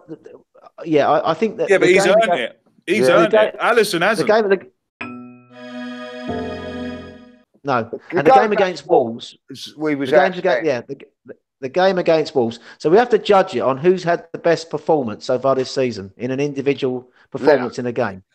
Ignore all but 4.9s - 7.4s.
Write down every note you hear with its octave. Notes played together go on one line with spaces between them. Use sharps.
B2 E6 D#7
B3 D#5 G#6
F1 A4 F5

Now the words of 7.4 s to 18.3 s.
no, The and the game against Wolves. we was The games outstanding. against, yeah, the, the game against Wolves. So we have to judge it on who's had the best performance so far this season in an individual performance in a game.